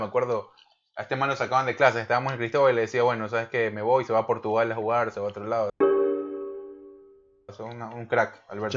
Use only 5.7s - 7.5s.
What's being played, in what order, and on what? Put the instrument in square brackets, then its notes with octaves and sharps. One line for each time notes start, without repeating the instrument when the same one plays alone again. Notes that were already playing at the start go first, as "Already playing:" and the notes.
[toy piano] D4 G4 A#4 C#5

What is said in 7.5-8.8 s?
Eso es una- un crack, Alberto.